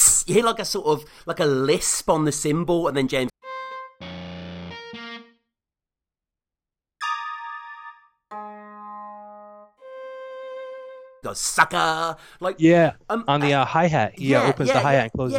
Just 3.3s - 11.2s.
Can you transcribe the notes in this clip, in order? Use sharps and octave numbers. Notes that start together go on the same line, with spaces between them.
C5
F2 C#5
A#4
A#3
A#5 D6 D#6 G#6 A6
G#3
C5